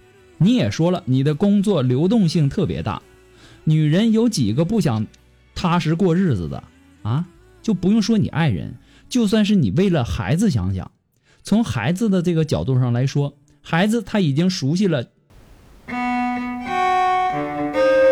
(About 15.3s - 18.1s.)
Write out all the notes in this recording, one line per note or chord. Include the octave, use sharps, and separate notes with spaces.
B3
F#4 G5
D3
D#4 C5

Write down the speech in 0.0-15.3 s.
你也说了，你的工作流动性特别大，女人有几个不想踏实过日子的啊？就不用说你爱人，就算是你为了孩子想想，从孩子的这个角度上来说，孩子他已经熟悉了